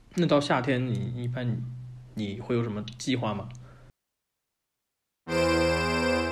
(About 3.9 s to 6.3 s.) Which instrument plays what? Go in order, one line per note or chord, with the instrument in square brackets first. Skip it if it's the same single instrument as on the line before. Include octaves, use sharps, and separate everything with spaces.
[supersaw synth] E2 C5 D7 E7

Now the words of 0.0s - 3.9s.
那到夏天你一般你会有什么计划吗？